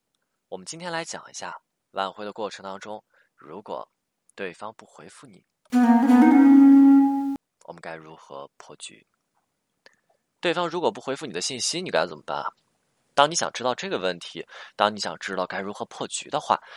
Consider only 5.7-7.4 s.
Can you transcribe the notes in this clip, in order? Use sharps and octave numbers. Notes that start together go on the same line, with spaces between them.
B3
A#3
C#4
B3
D#4
C#4